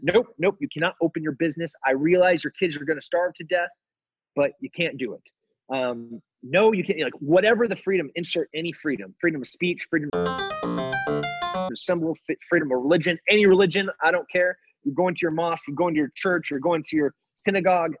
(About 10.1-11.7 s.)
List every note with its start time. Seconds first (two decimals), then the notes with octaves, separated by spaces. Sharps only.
10.13 F2
10.26 C4
10.39 G4
10.50 D#5
10.63 A#1
10.78 C3
10.93 G5
11.07 D2
11.23 F5
11.42 F4
11.54 F#3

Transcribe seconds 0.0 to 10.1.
Nope, nope, you cannot open your business. I realize your kids are going to starve to death, but you can't do it. Um, no, you can't, like, whatever the freedom, insert any freedom freedom of speech, freedom